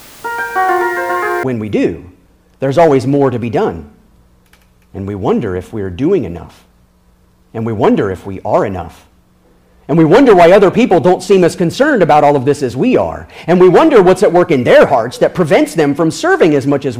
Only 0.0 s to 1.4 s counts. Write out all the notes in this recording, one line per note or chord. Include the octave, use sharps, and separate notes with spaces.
A#4
G5
F#4
F4
A#4
C5
F4
G#4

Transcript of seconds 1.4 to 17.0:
when we do, there's always more to be done. And we wonder if we're doing enough. And we wonder if we are enough. And we wonder why other people don't seem as concerned about all of this as we are. And we wonder what's at work in their hearts that prevents them from serving as much as